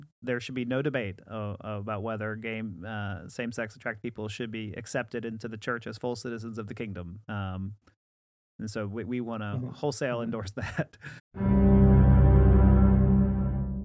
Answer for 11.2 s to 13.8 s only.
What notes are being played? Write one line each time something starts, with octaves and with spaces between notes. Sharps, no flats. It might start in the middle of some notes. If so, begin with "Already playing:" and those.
F#1 C2 G2 G3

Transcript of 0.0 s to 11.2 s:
there should be no debate uh, about whether gay, uh, same-sex attracted people should be accepted into the church as full citizens of the kingdom. Um, and so we, we want to Mhm. wholesale Mhm. endorse that.